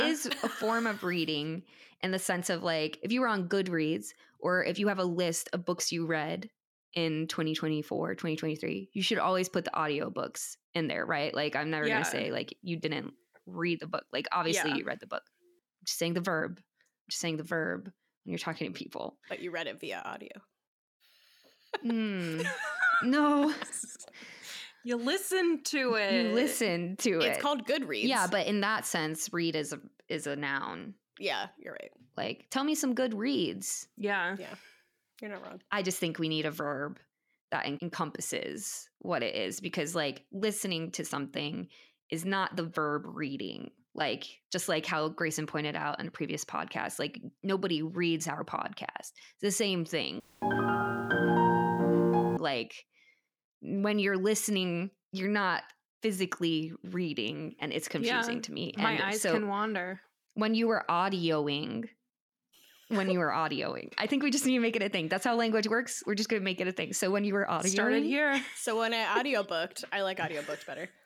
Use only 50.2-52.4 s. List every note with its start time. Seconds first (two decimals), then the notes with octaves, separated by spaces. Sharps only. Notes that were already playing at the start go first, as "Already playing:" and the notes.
50.42 A#2 G3 D4 G#5
50.51 G6
50.59 D#6
50.68 F6
51.10 F3 A#3 D4 G6
51.28 G#5
51.36 A#5
51.79 F3 A#3 D4
52.13 G#5